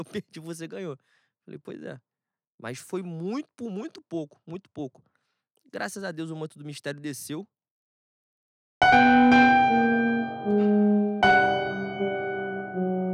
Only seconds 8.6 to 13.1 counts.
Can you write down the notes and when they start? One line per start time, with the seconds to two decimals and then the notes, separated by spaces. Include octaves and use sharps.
8.82 F#5
8.92 B3 G5
9.32 G5
9.70 A#3
10.45 G#3
11.23 G3 F#5
11.99 G3
12.76 F#3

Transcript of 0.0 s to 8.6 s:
eu perdi, você ganhou. Falei, pois é. Mas foi muito, por muito pouco, muito pouco. Graças a Deus o manto do mistério desceu.